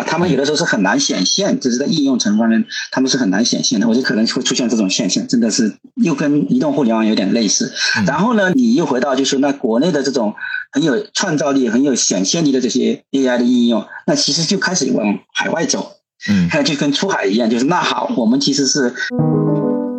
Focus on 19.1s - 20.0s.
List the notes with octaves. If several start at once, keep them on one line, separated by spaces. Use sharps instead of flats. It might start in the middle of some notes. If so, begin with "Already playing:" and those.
Already playing: B3
D#3
G#3
D4
B3